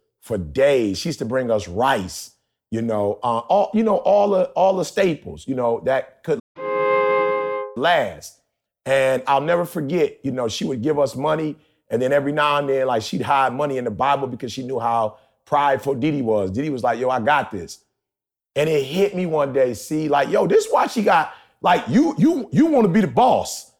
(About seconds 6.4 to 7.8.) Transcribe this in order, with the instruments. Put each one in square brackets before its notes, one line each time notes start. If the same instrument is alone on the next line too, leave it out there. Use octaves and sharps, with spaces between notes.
[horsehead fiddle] G#4 C5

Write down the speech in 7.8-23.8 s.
last. And I'll never forget, you know, she would give us money. And then every now and then, like she'd hide money in the Bible because she knew how prideful Didi was. Didi was like, yo, I got this. And it hit me one day, see, like, yo, this is why she got, like, you, you, you want to be the boss.